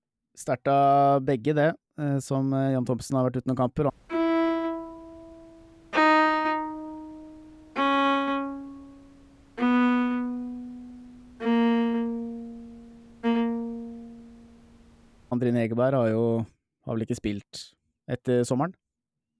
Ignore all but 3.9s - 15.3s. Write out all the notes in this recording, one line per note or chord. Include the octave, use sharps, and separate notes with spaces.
E4
D#4
C#4
B3
A#3
A#3